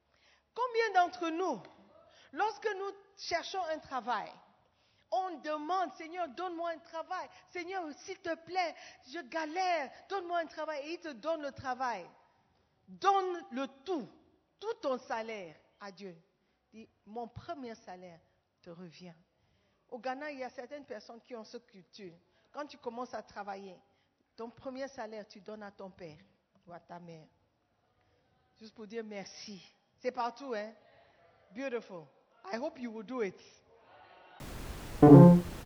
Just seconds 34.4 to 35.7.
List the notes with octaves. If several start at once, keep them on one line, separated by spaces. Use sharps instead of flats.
D3
C#3
F3